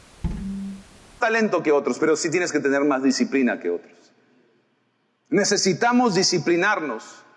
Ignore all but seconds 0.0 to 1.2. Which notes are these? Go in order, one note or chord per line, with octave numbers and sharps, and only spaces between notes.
F3
G#3
G3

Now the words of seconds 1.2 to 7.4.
talento que otros, pero sí tienes que tener más disciplina que otros. Necesitamos disciplinarnos,